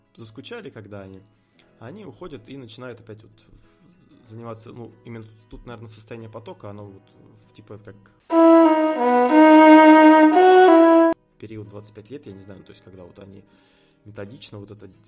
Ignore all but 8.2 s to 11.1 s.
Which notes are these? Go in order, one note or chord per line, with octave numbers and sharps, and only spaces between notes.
E4
D#4
B3
D#4
F#4
E4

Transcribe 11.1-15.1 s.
период 25 лет, я не знаю, то есть, когда вот они методично вот это